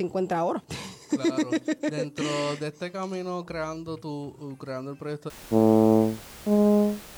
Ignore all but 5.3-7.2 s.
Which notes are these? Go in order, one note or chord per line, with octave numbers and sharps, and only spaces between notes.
A2
G#3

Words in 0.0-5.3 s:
encuentra oro. Claro. Dentro de este camino creando tu, creando el proyecto